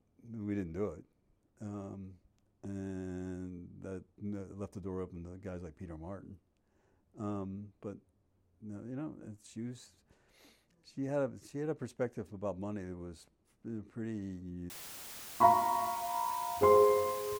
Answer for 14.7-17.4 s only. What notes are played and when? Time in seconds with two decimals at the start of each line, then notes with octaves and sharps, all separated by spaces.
15.40 F5 A#5 B5 C#6
16.61 G#4 C5 C6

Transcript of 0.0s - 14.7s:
we didn't do it, um, and that left the door open to guys like Peter Martin. Um, but you know, she was she had a she had a perspective about money that was uh, pretty